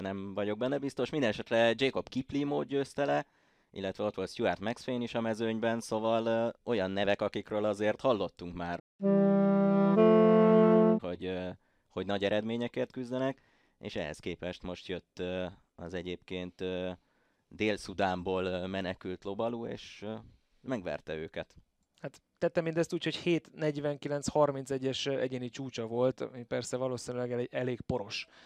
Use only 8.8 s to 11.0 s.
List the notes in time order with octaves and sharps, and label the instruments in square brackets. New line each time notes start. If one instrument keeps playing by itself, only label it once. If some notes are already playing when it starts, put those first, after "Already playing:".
[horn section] E3 G3
F3 A3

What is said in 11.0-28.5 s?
hogy, hogy nagy eredményekért küzdenek, és ehhez képest most jött az egyébként Dél-Szudánból menekült lobalú, és megverte őket. Tette mindezt úgy, hogy 7.49.31-es egyéni csúcsa volt, ami persze valószínűleg egy elég poros